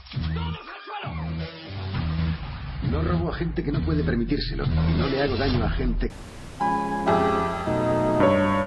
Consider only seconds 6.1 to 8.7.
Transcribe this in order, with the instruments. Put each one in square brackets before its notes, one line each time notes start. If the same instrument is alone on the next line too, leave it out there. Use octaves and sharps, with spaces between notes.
[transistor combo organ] F3 G#3 C#4 [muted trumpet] G#5 [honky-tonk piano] B5
[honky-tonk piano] F2 G#4 E5 [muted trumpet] G4
[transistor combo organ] B2 F#3 A3 [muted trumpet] D#4
[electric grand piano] G2 C#5